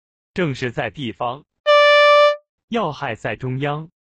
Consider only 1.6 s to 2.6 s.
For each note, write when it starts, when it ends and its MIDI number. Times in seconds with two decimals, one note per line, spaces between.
1.68 2.28 74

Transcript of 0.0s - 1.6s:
正是在地方。